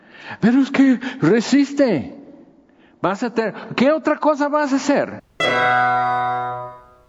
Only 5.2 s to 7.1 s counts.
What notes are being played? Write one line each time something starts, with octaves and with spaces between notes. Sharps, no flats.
B2 E5